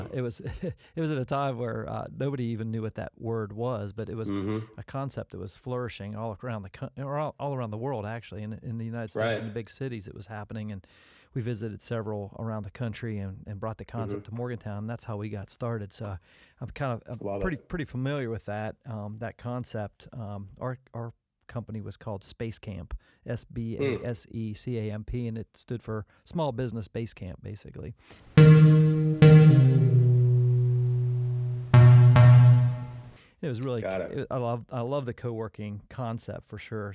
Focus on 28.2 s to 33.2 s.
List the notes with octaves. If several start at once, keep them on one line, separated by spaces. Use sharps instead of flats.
D#3
D#3
C3
B2
B2
B2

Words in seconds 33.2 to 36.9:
It was really, it. It, I love, I love the co-working concept for sure.